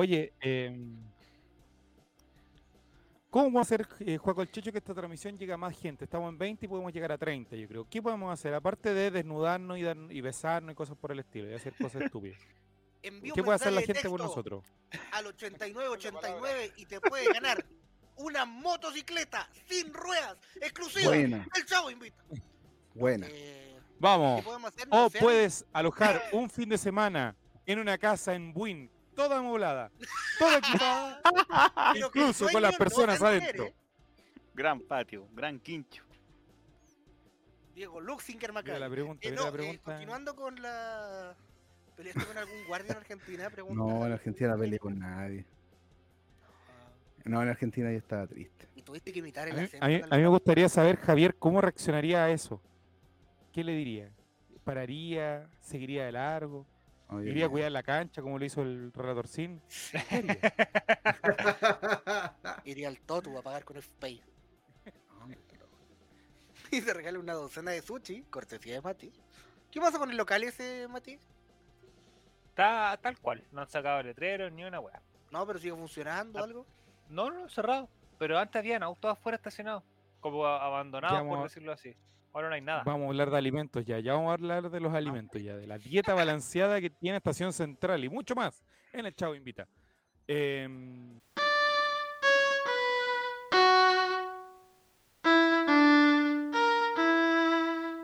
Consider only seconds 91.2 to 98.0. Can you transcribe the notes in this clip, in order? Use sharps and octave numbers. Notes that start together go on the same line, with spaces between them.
D5
C#5
B4
F#4
E4
D4
A#4
E4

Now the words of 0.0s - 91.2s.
Oye, eh, ¿cómo vamos a hacer, eh, Juaco el Checho, que esta transmisión llegue a más gente? Estamos en 20 y podemos llegar a 30, yo creo. ¿Qué podemos hacer? Aparte de desnudarnos y, dar- y besarnos y cosas por el estilo, y hacer cosas estúpidas. ¿Qué puede hacer la gente por nosotros? Al 8989 y te puede ganar una motocicleta sin ruedas exclusiva. Buena. El chavo invita. Buena. Eh, ¿Qué Vamos. podemos hacer? No O puedes alojar un fin de semana en una casa en Buin, toda amoblada, toda equipada, incluso con las no personas se adentro. gran patio, gran quincho. Diego Luxinger Macay. la pregunta, Eh, no, la eh, continuando con la. ¿Peleaste con algún guardia en Argentina? Pregunta. No, en Argentina no peleé con nadie. Ah, No, en Argentina yo estaba triste. Y tuviste que imitar A el mí, acento. a mí- a mí me gustaría saber, Javier, cómo reaccionaría a eso. ¿Qué le diría? ¿Pararía? ¿Seguiría de largo? Oye, ¿Iría a cuidar la cancha como lo hizo el relator Sin? Iría al Totu a pagar con el Pay. Y se regala una docena de sushi, cortesía de Mati. ¿Qué pasa con el local ese, Mati? Está tal cual. No han sacado letreros ni una weá. No, pero sigue funcionando Ah. algo. No, no, cerrado. Pero antes habían autos afuera estacionados. Como abandonados, por decirlo así. Ahora no hay nada. Vamos a hablar de alimentos ya, ya vamos a hablar de los alimentos ya, de la dieta balanceada que tiene Estación Central y mucho más en el Chavo Invita. Eh,